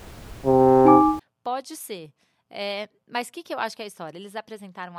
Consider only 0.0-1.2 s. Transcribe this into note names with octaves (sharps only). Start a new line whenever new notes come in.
C3
D#4 G#5 D6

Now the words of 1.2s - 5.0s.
Pode ser. É, mas o que, que eu acho que é a história? Eles apresentaram um